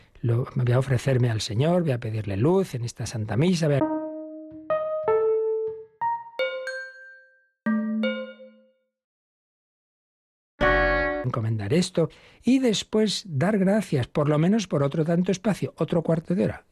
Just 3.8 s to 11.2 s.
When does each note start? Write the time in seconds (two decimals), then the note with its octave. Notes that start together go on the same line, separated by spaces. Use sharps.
3.81 D#4
4.70 D#5
5.08 A4
6.01 A#5
6.39 C5
6.67 G6
7.66 A3
8.03 C5
10.61 F#1 C#4 D4 F#4